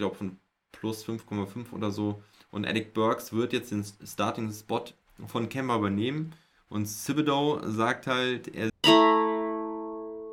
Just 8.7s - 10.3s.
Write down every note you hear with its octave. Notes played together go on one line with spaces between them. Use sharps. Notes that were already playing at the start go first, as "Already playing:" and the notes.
A3 E4 A#5 B5